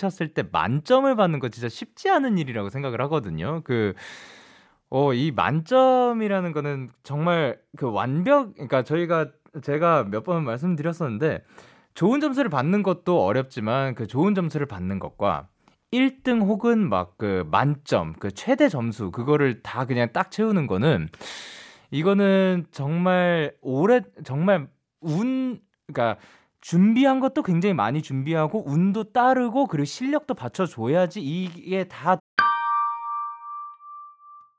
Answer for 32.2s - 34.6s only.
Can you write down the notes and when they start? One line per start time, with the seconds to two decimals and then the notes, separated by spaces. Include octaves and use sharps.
32.39 A#5 D6 G6